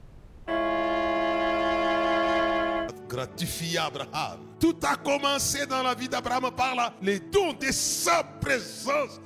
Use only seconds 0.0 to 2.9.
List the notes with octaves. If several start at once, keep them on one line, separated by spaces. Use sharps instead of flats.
G#3 C#4 E4 F4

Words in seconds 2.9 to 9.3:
gratifié à Abraham. Tout a commencé dans la vie d'Abraham par là, les dons de sa présence.